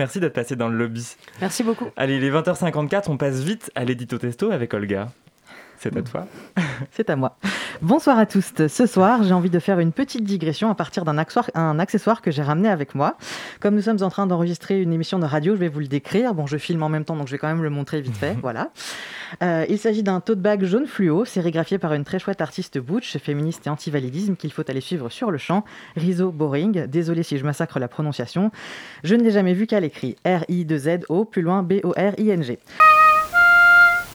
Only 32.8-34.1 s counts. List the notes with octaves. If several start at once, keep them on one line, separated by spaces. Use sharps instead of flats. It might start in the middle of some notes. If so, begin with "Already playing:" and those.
Already playing: D#5
F5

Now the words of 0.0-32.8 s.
Merci d'être passé dans le lobby. Merci beaucoup. Allez, il est 20h54, on passe vite à l'édito testo avec Olga. C'est à toi. C'est à moi. Bonsoir à tous. Ce soir, j'ai envie de faire une petite digression à partir d'un accessoire, que j'ai ramené avec moi. Comme nous sommes en train d'enregistrer une émission de radio, je vais vous le décrire. Bon, je filme en même temps, donc je vais quand même le montrer vite fait. voilà. Euh, il s'agit d'un tote bag jaune fluo, sérigraphié par une très chouette artiste butch, féministe et anti-validisme qu'il faut aller suivre sur le champ. Rizzo Boring. Désolé si je massacre la prononciation. Je ne l'ai jamais vu qu'à l'écrit. R-I-2-Z-O, plus loin B-O-R-I-N-G.